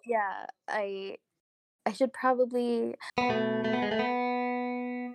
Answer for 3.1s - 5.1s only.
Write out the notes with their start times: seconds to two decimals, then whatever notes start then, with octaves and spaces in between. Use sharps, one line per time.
3.18 B3
3.29 B2 A3
3.64 A3
3.73 B3
3.82 G#3
3.91 A3
3.99 B3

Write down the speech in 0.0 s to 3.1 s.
Yeah, I I should probably.